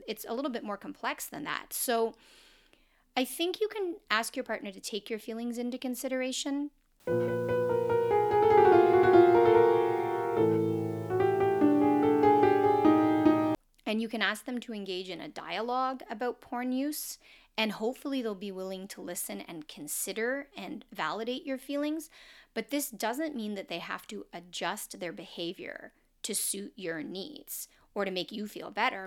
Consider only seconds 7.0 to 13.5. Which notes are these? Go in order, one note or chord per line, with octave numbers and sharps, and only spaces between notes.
A#2 F3 B4
B4
B4
A#4
A#4
G#4
G#4
A4
G#4
G4
F#4
F4
F#4
F#4
F4
A#4
A4
A#4
A2 E3 A4
F#4
G4
G4
D4
G#4
A4
G#4
G4
G#4
D#4
D#4